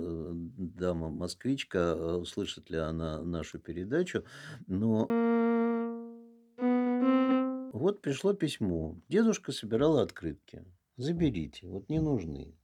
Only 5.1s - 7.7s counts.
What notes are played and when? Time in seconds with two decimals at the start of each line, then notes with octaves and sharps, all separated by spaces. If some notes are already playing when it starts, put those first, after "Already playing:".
Already playing: A#3
6.60 B3
7.02 C4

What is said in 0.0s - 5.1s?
э, дама москвичка, э, услышит ли она нашу передачу, но